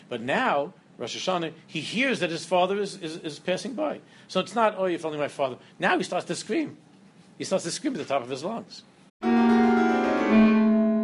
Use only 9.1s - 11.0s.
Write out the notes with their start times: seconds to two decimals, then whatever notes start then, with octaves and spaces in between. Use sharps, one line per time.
9.23 A#3 E4 F#4
9.36 F4 G4
9.49 F#4 G#4
9.62 F4 G4
9.77 E4 F#4
9.89 C4 D4
10.04 C#4 D#4
10.17 A3
10.30 G#3 A3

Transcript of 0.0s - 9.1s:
But now, Rosh Hashanah, he hears that his father is, is, is passing by. So it's not, "Oh, if only my father." Now he starts to scream. He starts to scream at the top of his lungs.